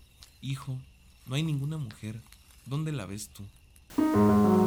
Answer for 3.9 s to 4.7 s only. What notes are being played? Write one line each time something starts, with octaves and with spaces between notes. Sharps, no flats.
D#4
G#2
G#2
F#3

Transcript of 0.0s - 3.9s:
Hijo, no hay ninguna mujer, ¿dónde la ves tú?